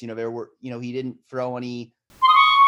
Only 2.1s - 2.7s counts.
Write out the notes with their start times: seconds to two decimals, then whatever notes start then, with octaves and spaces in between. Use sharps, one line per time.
2.22 C6
2.28 D#6
2.35 C#6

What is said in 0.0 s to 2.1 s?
You know, there were you know he didn't throw any